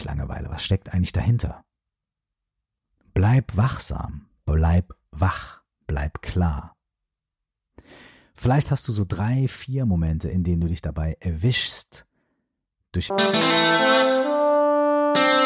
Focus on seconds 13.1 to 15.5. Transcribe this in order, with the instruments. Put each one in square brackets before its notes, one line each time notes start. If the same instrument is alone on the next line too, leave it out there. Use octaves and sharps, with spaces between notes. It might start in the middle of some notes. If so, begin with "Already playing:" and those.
Already playing: [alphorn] G3
[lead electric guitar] A3
[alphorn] E3 [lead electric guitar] A3
[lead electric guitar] C4
A3
[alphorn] C4
D4
[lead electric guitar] C4